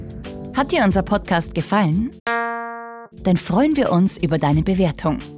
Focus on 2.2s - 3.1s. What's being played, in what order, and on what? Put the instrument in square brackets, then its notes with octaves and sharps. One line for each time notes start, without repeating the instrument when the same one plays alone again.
[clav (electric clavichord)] A#3